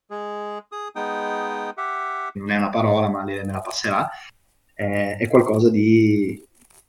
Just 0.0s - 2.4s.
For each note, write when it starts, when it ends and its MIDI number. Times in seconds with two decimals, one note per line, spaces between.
0.11 0.58 56
0.11 0.58 68
0.72 0.88 68
0.72 0.88 87
0.96 1.70 56
0.96 1.70 59
0.96 1.70 63
0.96 1.70 79
0.96 1.70 87
1.77 2.29 67
1.77 2.29 76
1.77 2.29 78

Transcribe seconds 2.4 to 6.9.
non è una parola, ma le- me la passerà, è, è qualcosa di